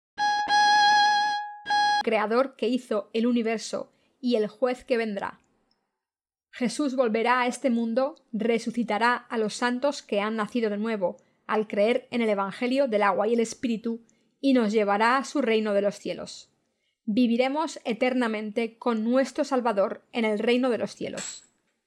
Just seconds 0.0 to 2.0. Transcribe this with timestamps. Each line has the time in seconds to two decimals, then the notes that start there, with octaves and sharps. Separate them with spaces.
0.19 G#5
0.49 G#5
1.67 G#5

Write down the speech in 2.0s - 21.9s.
Creador que hizo el universo y el juez que vendrá. Jesús volverá a este mundo, resucitará a los santos que han nacido de nuevo, al creer en el Evangelio del agua y el Espíritu, y nos llevará a su reino de los cielos viviremos eternamente con nuestro Salvador en el reino de los cielos.